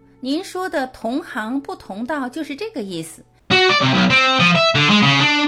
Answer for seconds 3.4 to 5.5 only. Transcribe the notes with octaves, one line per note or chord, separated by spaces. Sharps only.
F#4
D5
C3
B1
C4
F3
E5
D3
G#3
C#3
D4